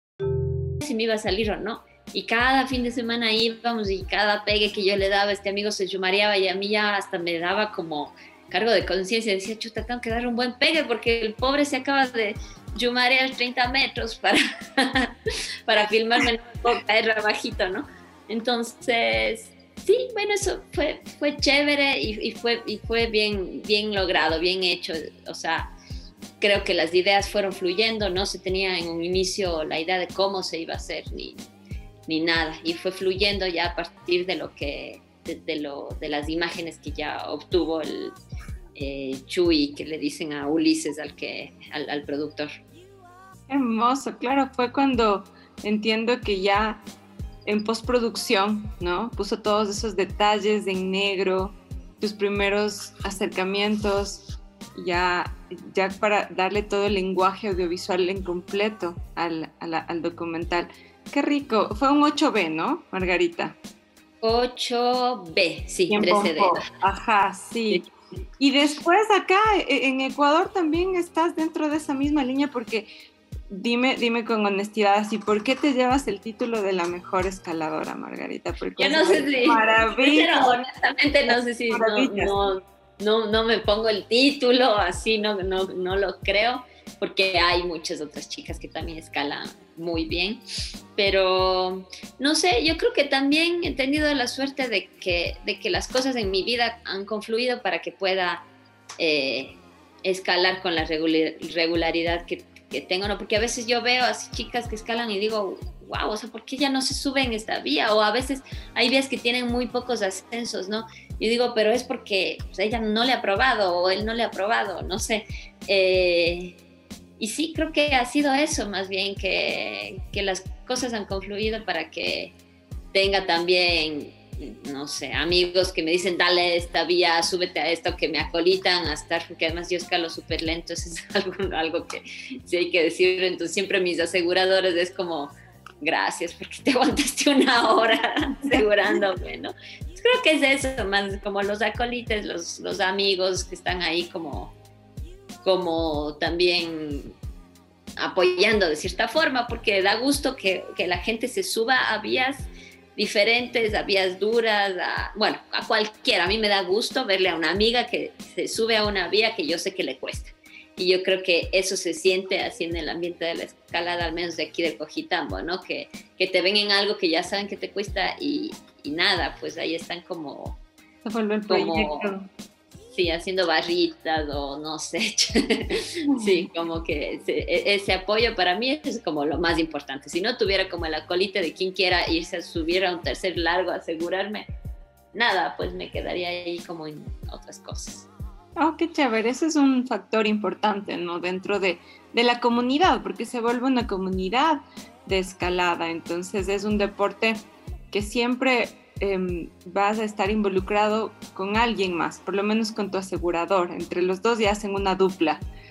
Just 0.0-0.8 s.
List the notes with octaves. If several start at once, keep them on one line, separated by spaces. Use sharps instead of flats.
F2 C3 D#3 G4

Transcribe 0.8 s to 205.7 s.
si me iba a salir o no. Y cada fin de semana íbamos y cada pegue que yo le daba, este amigo se chumareaba y a mí ya hasta me daba como cargo de conciencia. Decía, chuta, tengo que dar un buen pegue porque el pobre se acaba de chumarear 30 metros para, para filmarme, puedo caer bajito, ¿no? Entonces, sí, bueno, eso fue, fue chévere y, fue, y fue bien, bien logrado, bien hecho. O sea, creo que las ideas fueron fluyendo, no se tenía en un inicio la idea de cómo se iba a hacer ni, ni nada. Y fue fluyendo ya a partir de lo que, de, lo, de las imágenes que ya obtuvo el eh, Chuy, que le dicen a Ulises, al, que, al, al productor. Hermoso, claro, fue cuando entiendo que ya en postproducción, ¿no? Puso todos esos detalles en negro, tus primeros acercamientos, ya, ya para darle todo el lenguaje audiovisual en completo al, al documental. Qué rico. Fue un 8B, ¿no, Margarita? 8B, sí, 13D. Ajá, sí. Y después acá e, en Ecuador también estás dentro de esa misma línea porque Dime, dime con honestidad, así, ¿por qué te llevas el título de la mejor escaladora, Margarita? Porque Yo no sé si, maravilla, honestamente no sé si no, no, no, me pongo el título, así no, no, no lo creo, porque hay muchas otras chicas que también escalan muy bien, pero no sé, yo creo que también he tenido la suerte de que, de que las cosas en mi vida han confluido para que pueda eh, escalar con la regularidad que, tengo, ¿no? Porque a veces yo veo así chicas que escalan y digo, wow, o sea, ¿por qué ya no se sube en esta vía? O a veces hay vías que tienen muy pocos ascensos, ¿no? Yo digo, pero es porque pues, ella no le ha probado o él no le ha probado, no sé. Eh, y sí, creo que ha sido eso más bien, que, que las cosas han confluido para que tenga también no sé, amigos que me dicen, dale esta vía, súbete a esto, que me acolitan a estar, porque además yo escalo súper lento, eso es algo, algo que sí hay que decir, entonces siempre mis aseguradores es como, gracias, porque te aguantaste una hora asegurándome, ¿no? creo que es eso, más como los acolites, los, los amigos que están ahí como, como también apoyando de cierta forma, porque da gusto que, que la gente se suba a vías diferentes, a vías duras, a, bueno, a cualquiera. A mí me da gusto verle a una amiga que se sube a una vía que yo sé que le cuesta. Y yo creo que eso se siente así en el ambiente de la escalada, al menos de aquí de Cojitambo, ¿no? Que, que te ven en algo que ya saben que te cuesta y, y nada, pues ahí están como... Se vuelve el proyecto sí, haciendo barritas o no sé. sí, como que e, ese, apoyo para mí es como lo más importante. Si no tuviera como la colita de quien quiera irse a subir a un tercer largo, asegurarme, nada, pues me quedaría ahí como en otras cosas. Oh, qué chévere, ese es un factor importante, ¿no? Dentro de, de la comunidad, porque se vuelve una comunidad de escalada, entonces es un deporte que siempre Em, vas a estar involucrado con alguien más, por lo menos con tu asegurador. Entre los dos ya hacen una dupla